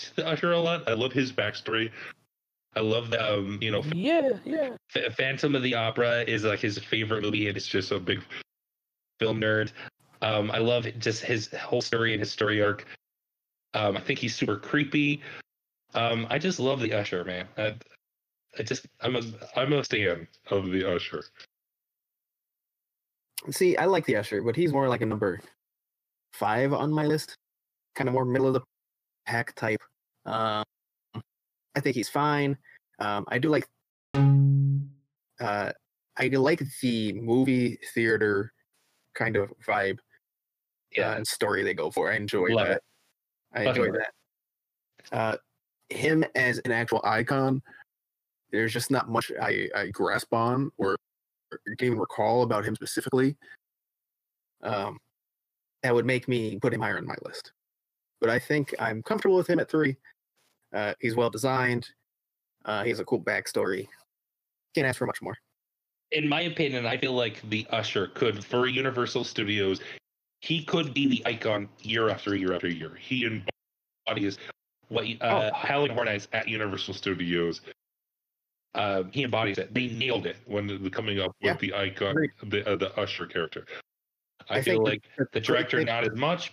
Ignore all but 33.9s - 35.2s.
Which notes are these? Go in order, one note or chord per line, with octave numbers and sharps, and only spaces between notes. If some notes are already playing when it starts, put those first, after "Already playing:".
C#3